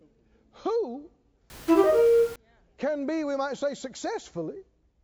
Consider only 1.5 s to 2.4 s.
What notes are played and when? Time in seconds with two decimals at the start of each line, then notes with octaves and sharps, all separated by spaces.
1.68 E4
1.76 G4
1.85 D#5
1.93 A#4